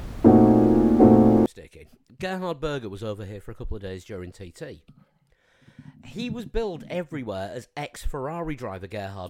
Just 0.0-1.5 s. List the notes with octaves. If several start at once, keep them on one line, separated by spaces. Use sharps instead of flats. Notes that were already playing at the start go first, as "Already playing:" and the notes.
A#2 A3 C4 D#4 F#4
A#2 A3 C4 D#4 F#4